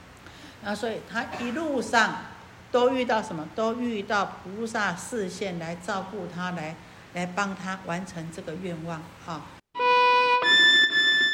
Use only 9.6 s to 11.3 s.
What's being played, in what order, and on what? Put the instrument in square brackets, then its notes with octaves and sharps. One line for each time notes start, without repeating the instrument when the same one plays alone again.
[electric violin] B4
A6
A6